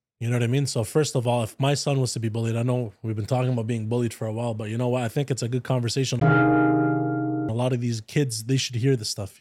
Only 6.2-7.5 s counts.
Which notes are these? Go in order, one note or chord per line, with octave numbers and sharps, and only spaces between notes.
C3 D#3 D4 G#4 F5